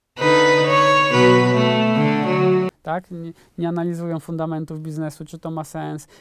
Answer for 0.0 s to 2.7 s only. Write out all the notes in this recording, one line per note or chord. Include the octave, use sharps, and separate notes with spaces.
D3 D#4 B4
C#5
B2 F#3 B4
A3
D3
F#3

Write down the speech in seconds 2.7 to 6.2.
tak? Nie, nie, analizują fundamentów biznesu, czy to ma sens.